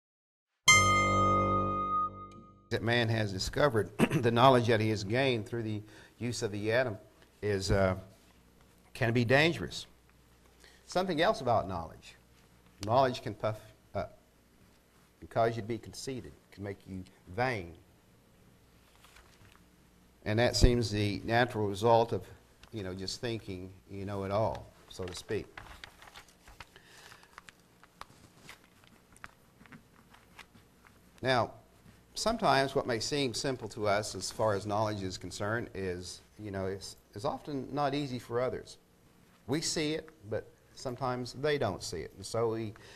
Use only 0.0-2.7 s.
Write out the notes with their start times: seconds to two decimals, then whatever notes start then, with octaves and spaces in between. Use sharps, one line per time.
0.68 G1 C6 D#6